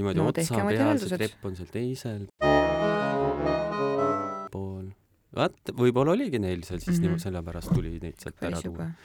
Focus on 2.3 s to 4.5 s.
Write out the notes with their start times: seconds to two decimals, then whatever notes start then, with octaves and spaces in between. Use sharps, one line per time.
2.42 D2 D#5
2.61 E3
2.81 G#3
3.00 C#3
3.19 D2
3.39 E3
3.46 D#5
3.59 G#3
3.71 D#5
3.78 C#3
3.97 G2 E5
4.18 G3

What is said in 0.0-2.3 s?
niimoodi No otsa peal, see trepp on seal teisel